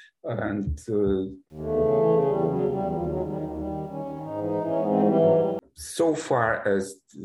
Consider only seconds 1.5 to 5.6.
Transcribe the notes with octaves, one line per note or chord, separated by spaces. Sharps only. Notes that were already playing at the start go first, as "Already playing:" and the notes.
Already playing: D#2
E2 A3
C#3
E3
C#3
E2 G3
C#3
F#3
E2
G3
E2
D#2 F3
D#3 F#3
G#3
D#3 G3
D#2
D#3 G3
D#3
D#3 C#4
D#3
G#2 D#4
E3
D#4
E3
C#4
G#2
B3
E3 C4
E3 G3
G#2 F#3
G3